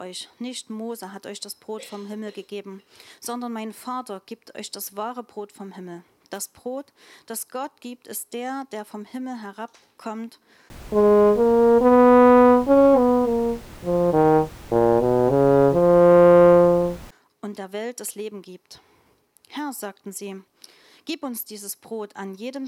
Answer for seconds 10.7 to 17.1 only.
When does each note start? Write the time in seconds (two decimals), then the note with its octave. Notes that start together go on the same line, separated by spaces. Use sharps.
10.93 G#3
11.37 A#3
11.81 B3
12.68 C#4
12.97 B3
13.26 A#3
13.84 F3
14.13 D#3
14.71 A#2
15.00 B2
15.29 C#3
15.74 F3